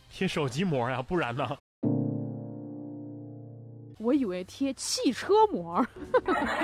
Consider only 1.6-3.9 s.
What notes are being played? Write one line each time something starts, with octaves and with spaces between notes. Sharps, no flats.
A#2 D3 A3 A#3 C4